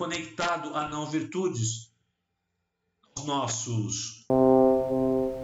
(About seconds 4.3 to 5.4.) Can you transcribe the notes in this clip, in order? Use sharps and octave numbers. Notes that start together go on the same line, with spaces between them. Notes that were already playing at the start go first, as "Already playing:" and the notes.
Already playing: C3
C3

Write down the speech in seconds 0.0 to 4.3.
conectado a não virtudes, nossos